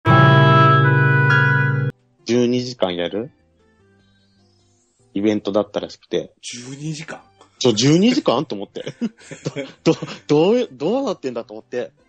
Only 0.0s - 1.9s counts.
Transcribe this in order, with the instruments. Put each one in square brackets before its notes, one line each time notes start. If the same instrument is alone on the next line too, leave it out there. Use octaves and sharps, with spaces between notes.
[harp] A#2 C#3 G3 [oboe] E4
[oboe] B4
[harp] F6 G#6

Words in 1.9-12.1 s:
12時間やる？イベントだったらしくて、12時間？ちょ、12時間と思って。ど、ど、どう、どうなってんだと思って。